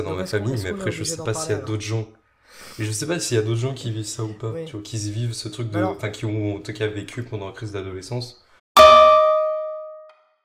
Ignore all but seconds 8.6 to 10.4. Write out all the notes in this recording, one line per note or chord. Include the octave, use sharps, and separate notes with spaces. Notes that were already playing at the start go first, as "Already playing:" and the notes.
D#5 D6